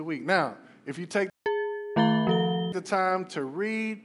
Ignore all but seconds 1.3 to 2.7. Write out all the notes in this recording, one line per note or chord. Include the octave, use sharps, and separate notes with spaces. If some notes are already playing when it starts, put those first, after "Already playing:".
G#4
D#3 A3 F5 B5 A6 G7
F3 A4 G7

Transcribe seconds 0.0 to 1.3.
week. Now, if you take